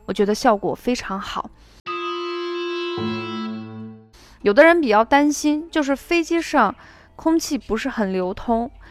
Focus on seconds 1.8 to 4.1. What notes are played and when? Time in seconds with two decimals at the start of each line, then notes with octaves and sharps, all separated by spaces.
1.87 E4 F4 D#6
2.97 A2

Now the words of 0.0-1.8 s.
我觉得效果非常好。